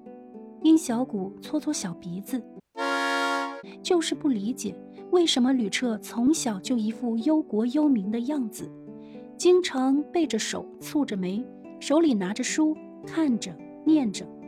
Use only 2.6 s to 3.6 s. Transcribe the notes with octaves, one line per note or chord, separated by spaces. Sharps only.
C#4 F4 A#4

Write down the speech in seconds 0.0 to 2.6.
殷小谷搓搓小鼻子，